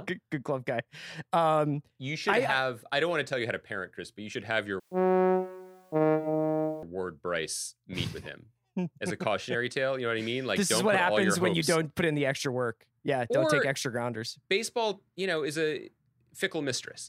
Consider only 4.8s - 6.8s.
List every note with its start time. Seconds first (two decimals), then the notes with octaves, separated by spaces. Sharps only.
4.94 F#3
5.93 D#3
6.25 D#3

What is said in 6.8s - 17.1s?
Ward Bryce meet with him as a cautionary tale. You know what I mean? Like, this don't is what put all happens when you don't put in the extra work. Yeah, don't Or- take extra grounders. Baseball, you know, is a fickle mistress.